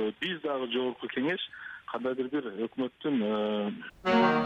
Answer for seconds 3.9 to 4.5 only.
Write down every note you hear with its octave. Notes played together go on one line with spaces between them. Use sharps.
F#3 A#3
D#3